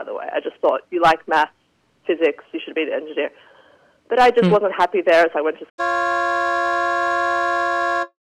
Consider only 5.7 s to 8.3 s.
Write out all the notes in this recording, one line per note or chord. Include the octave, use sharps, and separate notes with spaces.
F4 C#5